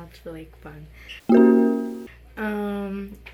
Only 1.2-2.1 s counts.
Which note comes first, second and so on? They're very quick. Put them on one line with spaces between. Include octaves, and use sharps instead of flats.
A#3 F#4 A#4 C#4